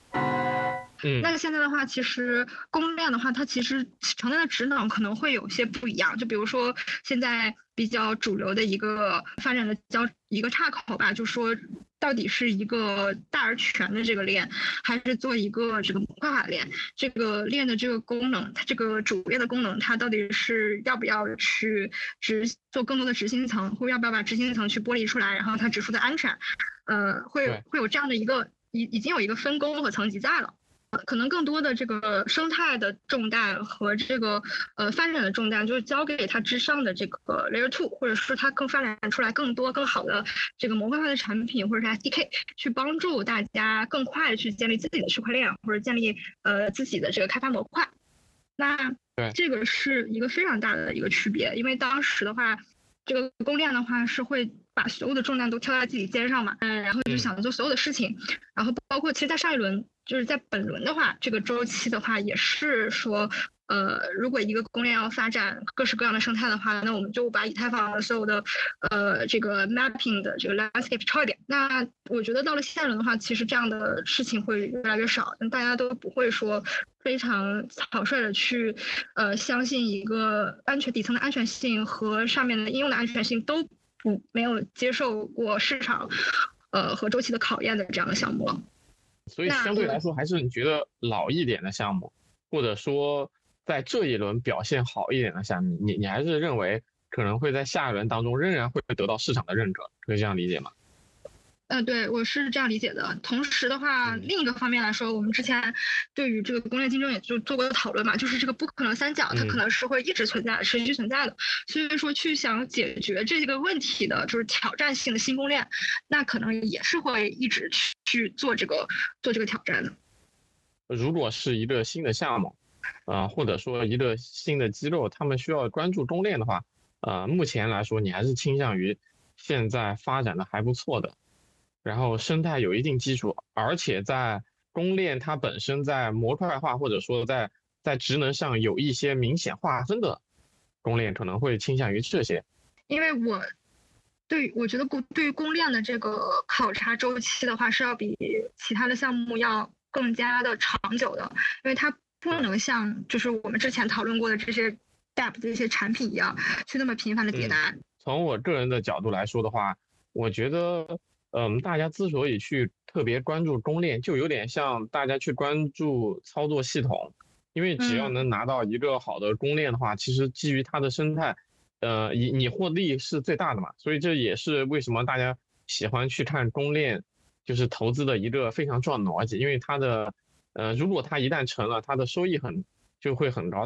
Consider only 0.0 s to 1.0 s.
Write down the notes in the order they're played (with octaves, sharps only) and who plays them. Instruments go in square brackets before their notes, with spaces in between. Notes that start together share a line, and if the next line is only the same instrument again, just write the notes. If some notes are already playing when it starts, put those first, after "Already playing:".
[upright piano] G#2 B2 D3 [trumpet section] C5 F#5 [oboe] B5